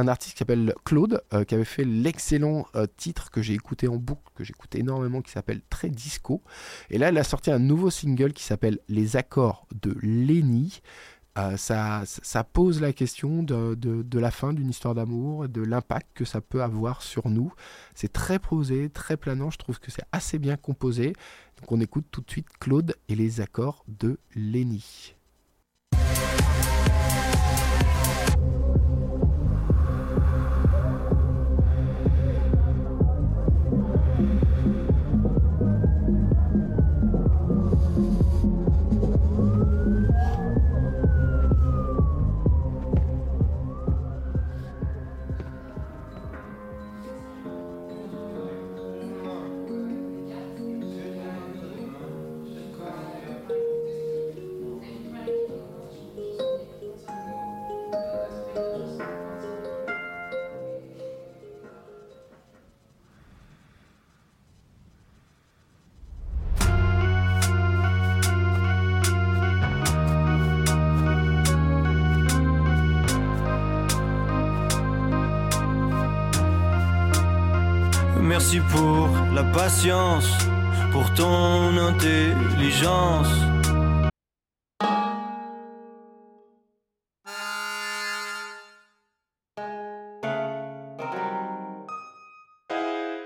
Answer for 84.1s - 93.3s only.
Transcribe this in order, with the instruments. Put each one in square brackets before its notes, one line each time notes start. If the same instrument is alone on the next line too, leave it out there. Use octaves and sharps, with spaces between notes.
[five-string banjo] G#3 A#3
[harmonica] G#3 A5 F6
[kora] G#3
C#3 A3 F5 F#5
D#3 C4 A#4
F#3 G3
[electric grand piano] D#6
E4 G#4 C5 D#5 F5 F#5